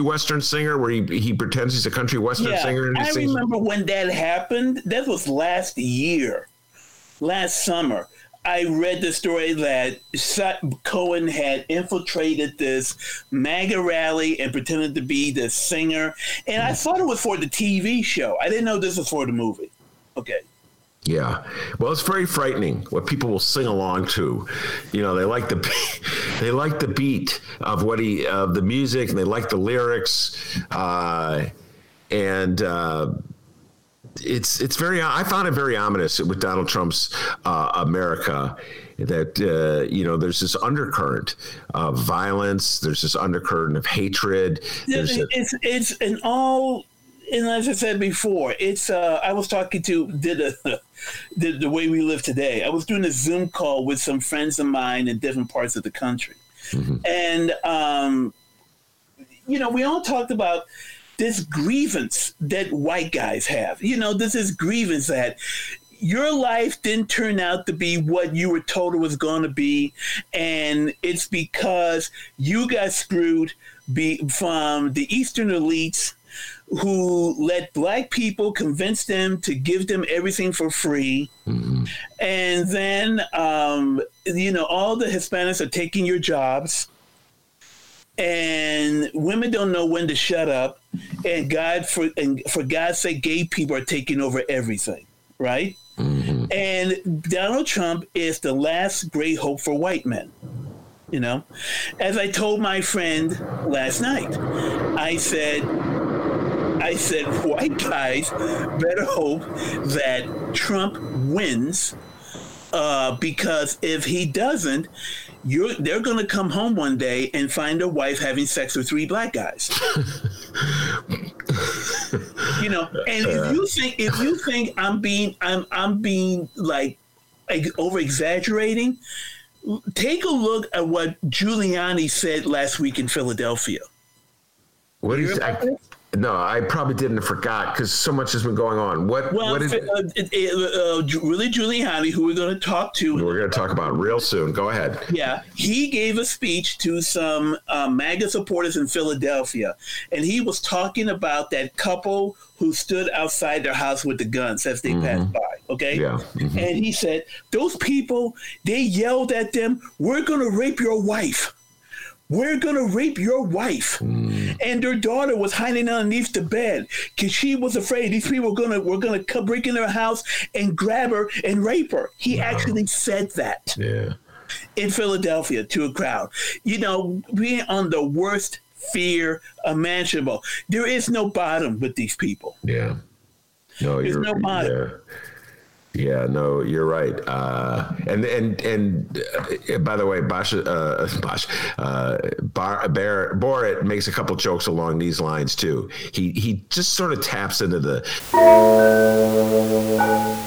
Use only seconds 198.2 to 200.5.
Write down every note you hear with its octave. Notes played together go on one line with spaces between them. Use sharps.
A2 F4 E5
C#5
C5 G#5